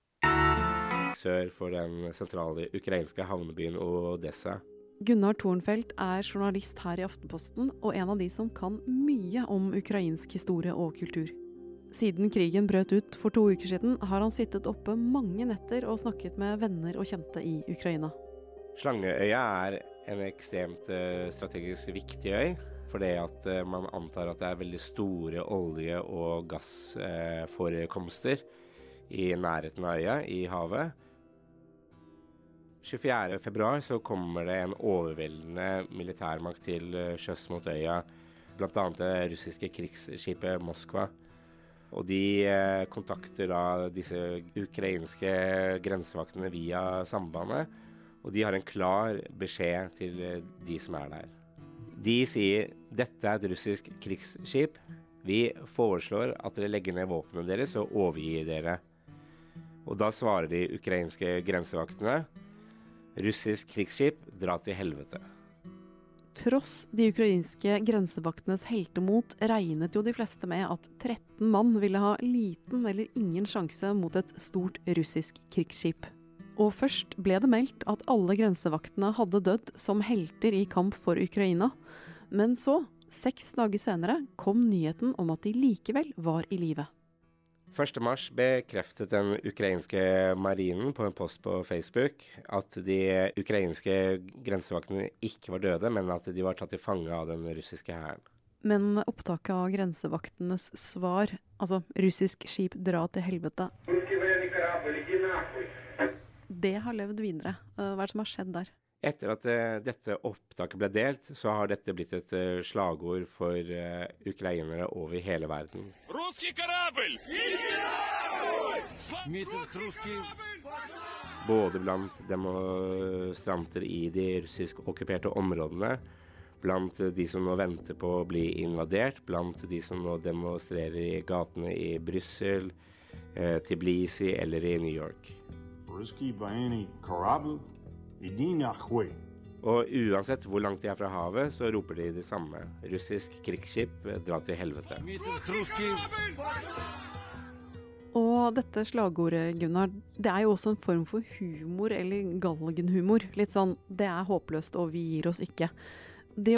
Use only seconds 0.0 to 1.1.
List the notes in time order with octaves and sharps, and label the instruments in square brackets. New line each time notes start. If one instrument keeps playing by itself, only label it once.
[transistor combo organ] D2 E4 F#4 [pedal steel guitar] A4 A#5
[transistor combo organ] F3 A3
[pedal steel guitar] B3 C#4